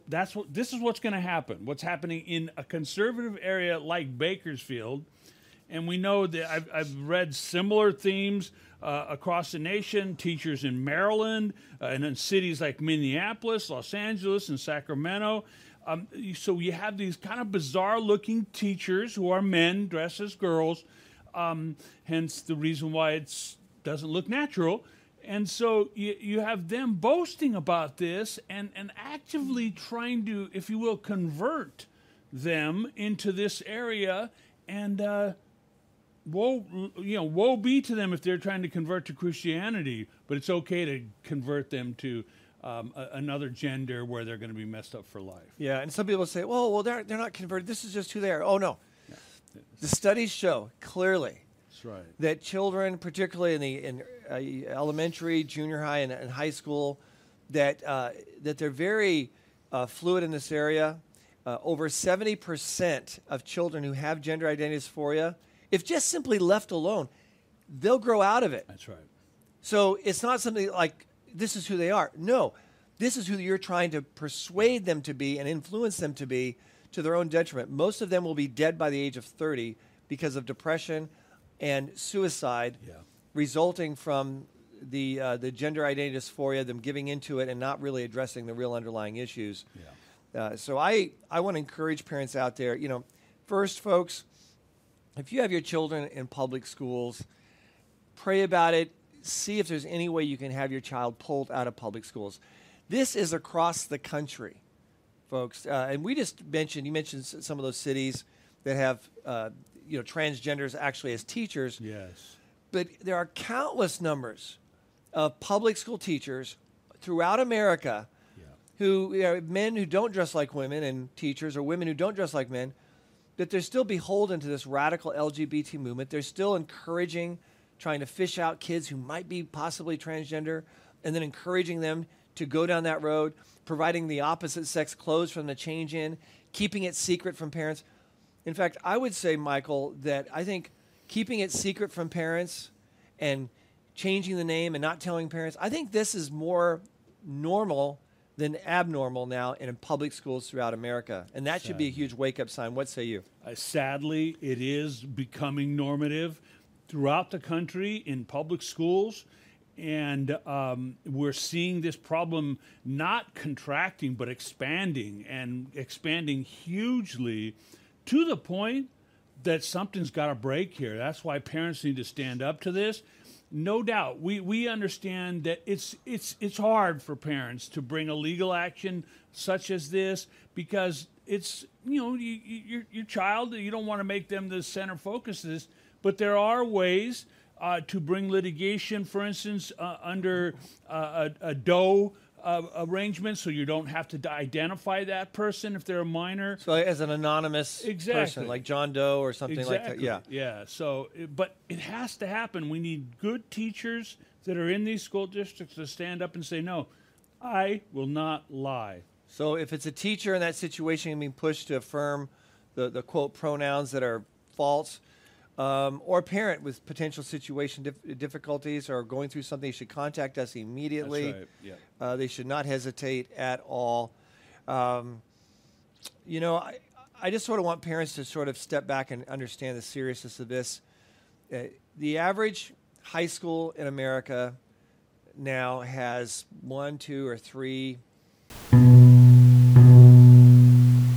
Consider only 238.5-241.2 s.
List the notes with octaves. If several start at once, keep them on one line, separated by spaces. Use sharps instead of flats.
B2
B2